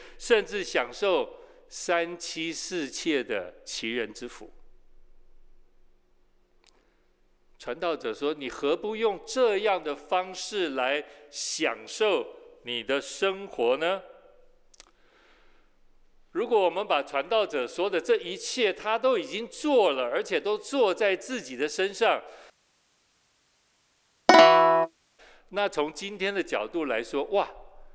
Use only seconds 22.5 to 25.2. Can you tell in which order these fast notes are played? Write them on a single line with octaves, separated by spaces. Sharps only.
F#4 E4 E3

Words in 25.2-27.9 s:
那从今天的角度来说，哇，